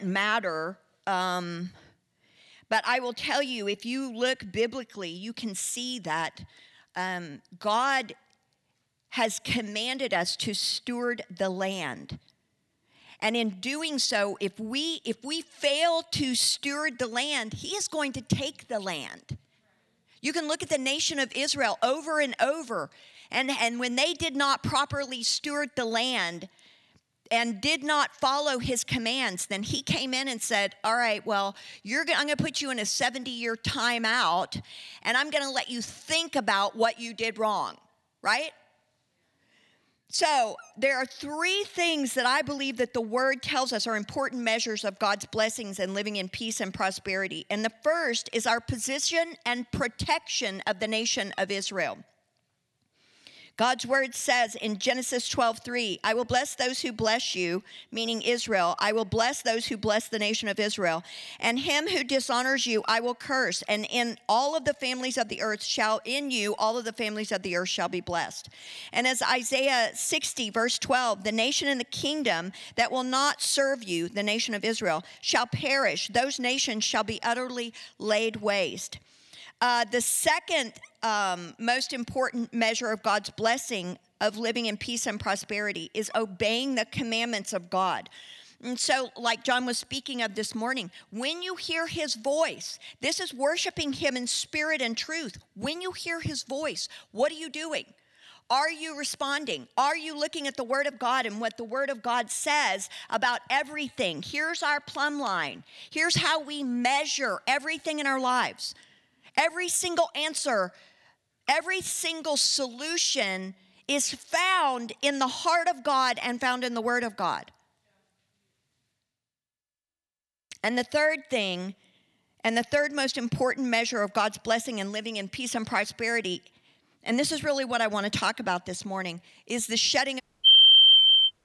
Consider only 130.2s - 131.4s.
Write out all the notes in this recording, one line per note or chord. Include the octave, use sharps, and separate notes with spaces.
G7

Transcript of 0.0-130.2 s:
matter. Um, but I will tell you, if you look biblically, you can see that um, God has commanded us to steward the land. And in doing so, if we if we fail to steward the land, he is going to take the land. You can look at the nation of Israel over and over. And, and when they did not properly steward the land and did not follow his commands, then he came in and said, All right, well, you're I'm going to put you in a 70 year timeout, and I'm going to let you think about what you did wrong, right? So, there are three things that I believe that the word tells us are important measures of God's blessings and living in peace and prosperity. And the first is our position and protection of the nation of Israel. God's word says in Genesis 12, 3, I will bless those who bless you, meaning Israel. I will bless those who bless the nation of Israel. And him who dishonors you, I will curse. And in all of the families of the earth shall, in you, all of the families of the earth shall be blessed. And as Isaiah 60, verse 12, the nation and the kingdom that will not serve you, the nation of Israel, shall perish. Those nations shall be utterly laid waste. Uh, the second um, most important measure of God's blessing of living in peace and prosperity is obeying the commandments of God. And so, like John was speaking of this morning, when you hear his voice, this is worshiping him in spirit and truth. When you hear his voice, what are you doing? Are you responding? Are you looking at the Word of God and what the Word of God says about everything? Here's our plumb line. Here's how we measure everything in our lives. Every single answer, every single solution is found in the heart of God and found in the Word of God. And the third thing, and the third most important measure of God's blessing and living in peace and prosperity, and this is really what I want to talk about this morning, is the shedding